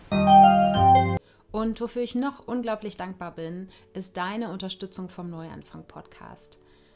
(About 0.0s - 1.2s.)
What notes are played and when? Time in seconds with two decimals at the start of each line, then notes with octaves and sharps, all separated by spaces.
0.12 F2 D#3 G3 D#5
0.27 G5
0.43 F5
0.64 F5
0.74 G2 F3 C4 G5
0.95 C5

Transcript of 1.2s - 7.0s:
Und wofür ich noch unglaublich dankbar bin, ist deine Unterstützung vom Neuanfang Podcast.